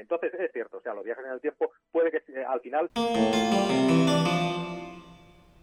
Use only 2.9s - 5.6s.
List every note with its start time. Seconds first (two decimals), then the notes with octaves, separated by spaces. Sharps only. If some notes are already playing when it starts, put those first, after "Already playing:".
2.96 A#3
3.15 A2
3.33 F4
3.52 G3
3.70 C3
3.89 E3
4.07 D4
4.25 F3